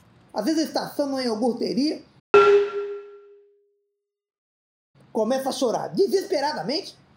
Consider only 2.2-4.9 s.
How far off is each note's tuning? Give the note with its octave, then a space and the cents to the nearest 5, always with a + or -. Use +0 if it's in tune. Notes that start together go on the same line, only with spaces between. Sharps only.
G#4 -35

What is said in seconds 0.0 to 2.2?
Às vezes eu estaciono numa iogurteria,